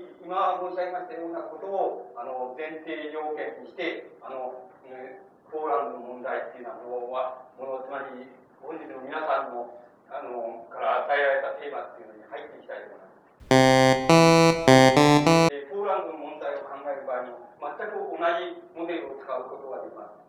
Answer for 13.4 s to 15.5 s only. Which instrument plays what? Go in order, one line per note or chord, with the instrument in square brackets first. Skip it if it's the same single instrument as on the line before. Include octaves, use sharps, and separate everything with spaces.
[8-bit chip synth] C3
E3
C3
D3
E3